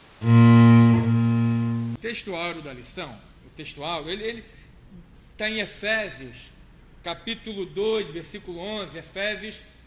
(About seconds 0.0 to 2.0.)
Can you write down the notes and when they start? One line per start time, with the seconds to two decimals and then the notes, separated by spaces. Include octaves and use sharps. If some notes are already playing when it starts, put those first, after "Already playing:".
0.24 A#2
0.97 A#2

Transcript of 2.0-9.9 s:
texto da lição, o texto ele está em Efésios, capítulo 2, versículo 11, Efésios,